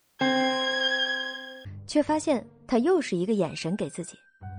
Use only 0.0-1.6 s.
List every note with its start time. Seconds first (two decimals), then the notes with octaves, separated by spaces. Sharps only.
0.21 C4 G#6